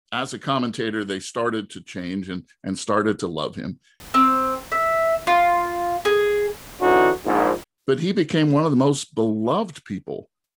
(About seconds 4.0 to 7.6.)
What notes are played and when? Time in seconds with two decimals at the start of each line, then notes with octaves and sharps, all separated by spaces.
4.14 C4
4.72 E5
5.27 F4
6.05 G#4
6.81 D3 E3 C#4 D#4 F#4
7.25 A#1 G#2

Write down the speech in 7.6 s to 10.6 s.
but he became one of the most beloved people